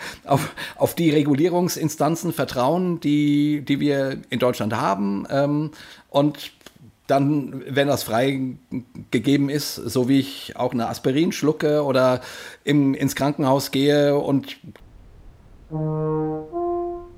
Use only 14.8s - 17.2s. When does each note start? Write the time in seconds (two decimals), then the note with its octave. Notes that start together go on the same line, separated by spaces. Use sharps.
15.72 D#3
16.53 F4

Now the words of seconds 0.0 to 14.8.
auf, auf die Regulierungsinstanzen vertrauen, die, die wir in Deutschland haben. Ähm, und dann, wenn das frei gegeben ist, so wie ich auch eine Aspirin schlucke oder im, ins Krankenhaus gehe und,